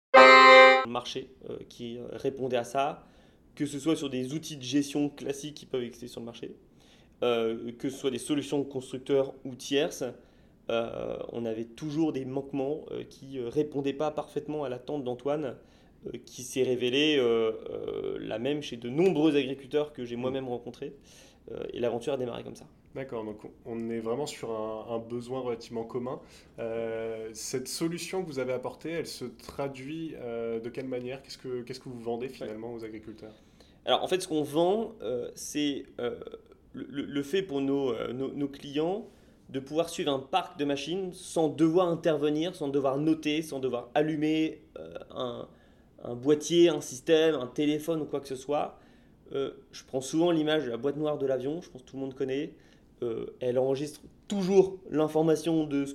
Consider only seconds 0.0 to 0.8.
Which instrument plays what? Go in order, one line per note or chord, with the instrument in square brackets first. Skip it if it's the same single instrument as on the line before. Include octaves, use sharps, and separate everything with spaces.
[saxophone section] C4 G4 G#4 C5